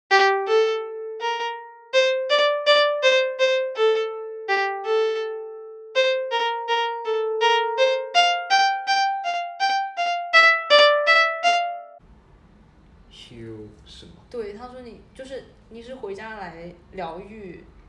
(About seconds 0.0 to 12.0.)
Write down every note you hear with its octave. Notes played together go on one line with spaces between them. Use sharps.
G4
A4
A#4
C5
D5
D5
C5
C5
A4
G4
A4
C5
A#4
A#4
A4
A#4
C5
F5
G5
G5
F5
G5
F5
E5
D5
E5
F5